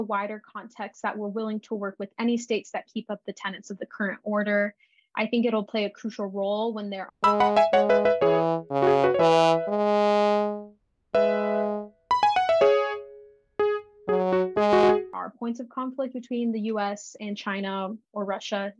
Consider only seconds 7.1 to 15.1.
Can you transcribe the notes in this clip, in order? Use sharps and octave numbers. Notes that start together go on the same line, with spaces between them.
G#3 B5 E6
F#5 B5
E5 G#5
G#3 C#5 F#5
B4 E5
B4 E5
E3 G#4 C#5
C#3
F#4
G#4
F#4 B4
C#5
E3 B4 E5
G#3
G#3 B4 E5
B5
G#5
F#5
E5
G#4 C#5
G#4
F#3 G#4
F#4
G#3 G#4
F#4
F#4
G#4